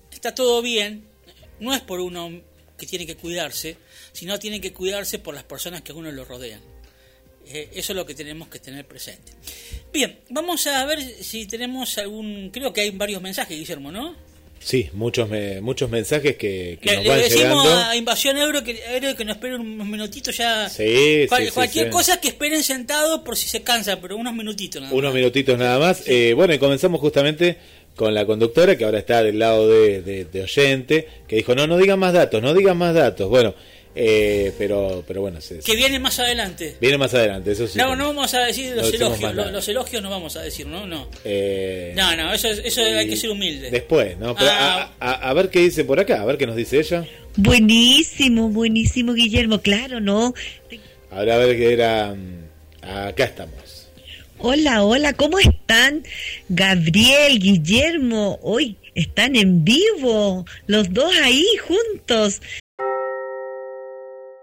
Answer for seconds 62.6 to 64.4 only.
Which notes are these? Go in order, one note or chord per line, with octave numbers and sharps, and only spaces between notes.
G4 C5 G5 A#5 E6 A#6